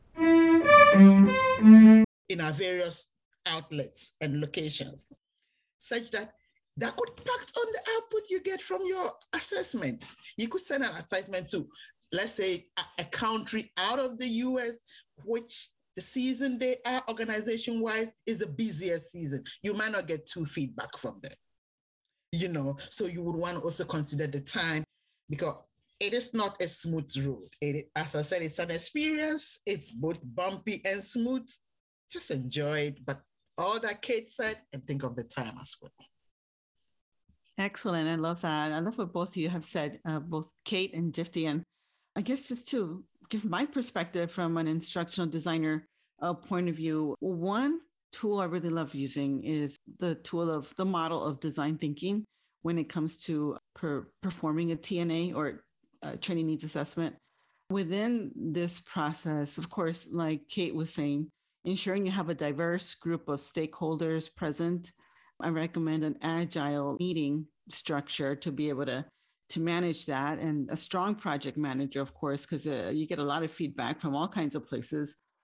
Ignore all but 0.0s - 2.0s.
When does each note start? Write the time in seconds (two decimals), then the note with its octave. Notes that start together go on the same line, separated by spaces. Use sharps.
0.20 E4
0.65 D5
0.97 G3
1.28 C5
1.62 A3